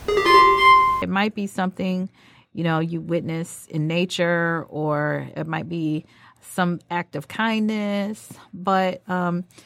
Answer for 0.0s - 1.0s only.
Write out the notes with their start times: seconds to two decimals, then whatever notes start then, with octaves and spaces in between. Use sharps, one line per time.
0.08 G#4
0.17 G4
0.25 F4 C6
0.34 G4
0.57 C6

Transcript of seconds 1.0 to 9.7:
It might be something, you know, you witness in nature or it might be some act of kindness, but, um,